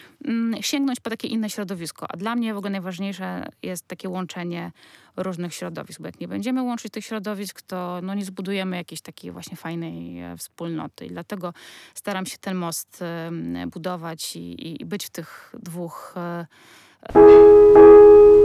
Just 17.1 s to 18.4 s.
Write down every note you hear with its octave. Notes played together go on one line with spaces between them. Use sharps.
E4 G#4
E4 G#4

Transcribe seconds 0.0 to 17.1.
mm, sięgnąć po takie inne środowisko. A dla mnie w ogóle najważniejsze jest takie łączenie różnych środowisk, bo jak nie będziemy łączyć tych środowisk, to no, nie zbudujemy jakiejś takiej właśnie fajnej e, wspólnoty. I dlatego staram się ten most e, budować i, i być w tych dwóch e,